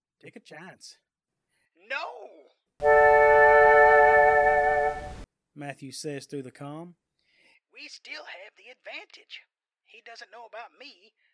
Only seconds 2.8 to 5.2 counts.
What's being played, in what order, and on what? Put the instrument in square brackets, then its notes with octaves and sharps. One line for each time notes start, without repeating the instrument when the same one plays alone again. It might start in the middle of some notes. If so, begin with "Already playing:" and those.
[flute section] A4 D5 F#5